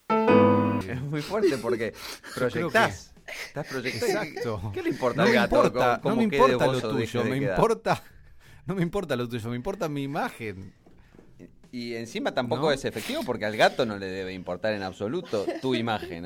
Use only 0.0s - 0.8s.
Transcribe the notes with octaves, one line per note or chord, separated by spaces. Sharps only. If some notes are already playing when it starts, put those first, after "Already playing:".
A3 A4
G#1 G#2 E3 B3 B4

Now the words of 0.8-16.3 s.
Es muy fuerte porque proyectás. Estás proyectando. Exacto. ¿Qué le importa No al gato? importa, cómo- no me importa lo tuyo, me quedar? importa. No me importa lo tuyo, me importa mi imagen. Y encima tampoco ¿No? es efectivo porque al gato no le debe importar en absoluto tu imagen.